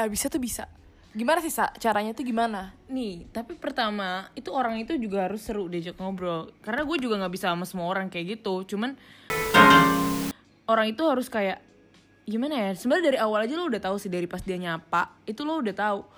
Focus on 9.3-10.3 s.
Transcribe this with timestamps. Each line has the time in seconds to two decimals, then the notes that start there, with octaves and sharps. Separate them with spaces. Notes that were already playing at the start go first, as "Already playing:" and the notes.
Already playing: A4 B4
9.54 C#3 F3 G#3 C#4 A#4 C5
9.70 C5 D5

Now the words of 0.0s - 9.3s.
habisnya tuh bisa gimana sih sa caranya tuh gimana Nih, tapi pertama itu orang itu juga harus seru diajak ngobrol. Karena gue juga nggak bisa sama semua orang kayak gitu. Cuman